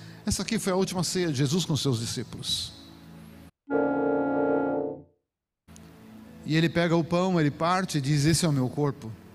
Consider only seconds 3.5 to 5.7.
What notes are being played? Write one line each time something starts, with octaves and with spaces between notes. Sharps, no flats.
F2 A#2 D3 D#3 C#4